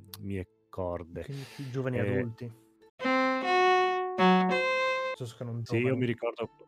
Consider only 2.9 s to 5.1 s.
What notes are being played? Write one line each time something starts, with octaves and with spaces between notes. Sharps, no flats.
C4
F#4
F#3
C5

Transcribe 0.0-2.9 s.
mie corde. Quindi giovani Eh, adulti.